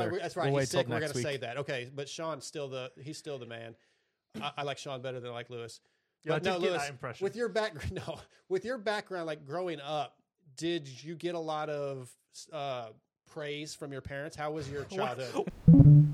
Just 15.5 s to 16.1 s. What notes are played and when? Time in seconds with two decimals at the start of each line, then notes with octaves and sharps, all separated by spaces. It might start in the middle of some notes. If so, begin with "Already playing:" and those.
15.68 E3
15.73 C#4
15.79 C3
15.85 D3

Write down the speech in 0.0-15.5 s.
That's right. That's right. We'll wait he's till sick. We're next going to week. say that. Okay, but Sean's still the he's still the man. I, I like Sean better than I like Lewis. Yeah, But did no, get Lewis, that impression. With your background, no, with your background, like growing up, did you get a lot of uh, praise from your parents? How was your childhood?